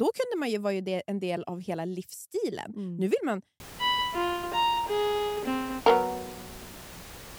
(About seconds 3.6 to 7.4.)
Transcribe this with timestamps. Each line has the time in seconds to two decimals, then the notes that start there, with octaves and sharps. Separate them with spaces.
3.80 B5
4.14 F4
4.54 A#5
4.88 G#4
5.45 C4
5.86 F#3 B3 A#4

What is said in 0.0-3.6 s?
Då kunde man ju vara ju en del av hela livsstilen. Mm. Nu vill man,